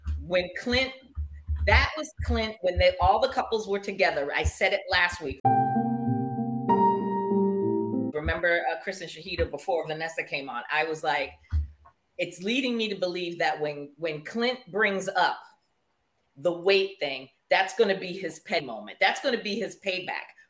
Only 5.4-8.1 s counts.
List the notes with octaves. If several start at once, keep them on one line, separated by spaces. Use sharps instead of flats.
C3 G5
A#3
C3
A#3
G3 A#5
G3
G3
A2
C4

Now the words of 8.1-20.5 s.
Remember uh, Chris and Shahida before Vanessa came on. I was like, it's leading me to believe that when when Clint brings up the weight thing, that's going to be his pay moment. That's going to be his payback